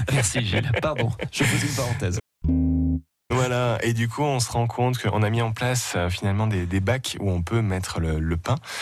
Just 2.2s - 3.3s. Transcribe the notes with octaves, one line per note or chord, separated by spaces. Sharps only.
D#2 C4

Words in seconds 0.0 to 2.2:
Merci Gilles. Pardon, je pose une parenthèse.